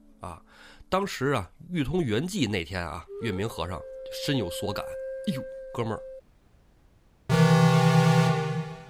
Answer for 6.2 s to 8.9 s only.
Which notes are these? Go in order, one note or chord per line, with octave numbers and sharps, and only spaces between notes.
C3 D#3 E3